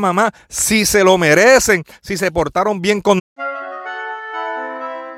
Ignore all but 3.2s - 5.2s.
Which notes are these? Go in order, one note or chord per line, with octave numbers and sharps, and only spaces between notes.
C#4 F5
E5
F#4
D#5
A4 F#5
A4
E4 F#5
C4
E4 E5